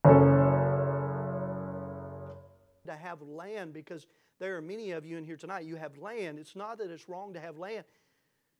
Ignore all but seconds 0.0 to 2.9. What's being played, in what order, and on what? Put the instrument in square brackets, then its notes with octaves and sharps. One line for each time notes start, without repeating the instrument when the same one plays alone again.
[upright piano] F#1 F#2 C#4 A4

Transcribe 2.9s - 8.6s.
to have land because there are many of you in here tonight, you have land. It's not that it's wrong to have land,